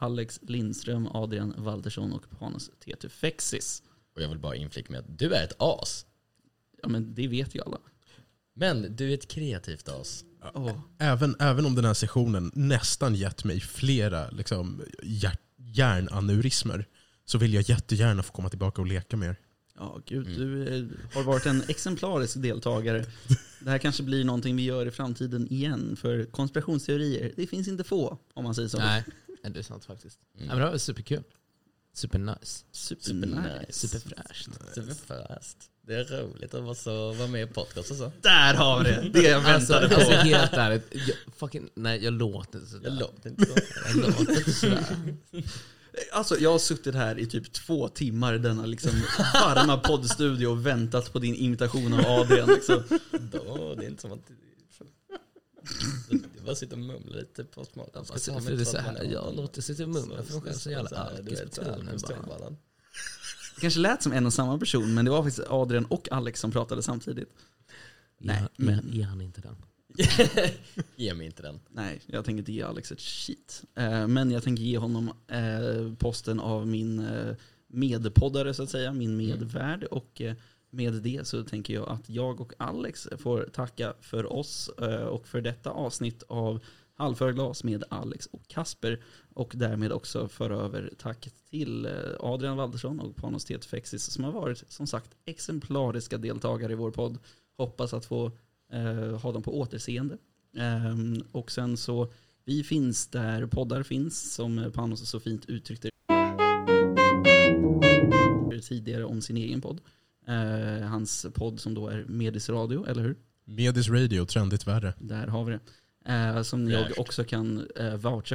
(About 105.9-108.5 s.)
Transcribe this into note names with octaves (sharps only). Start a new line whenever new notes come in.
G2 G3 E4
G#4
F#2 F#3 A#4
F#2 F#3
G2 G3 C5
F#2 F#3
F2 F3 C#5
E2 E3
D#2 D#3
D2 D3 C#5
A#1 A#2
C5
A1 A2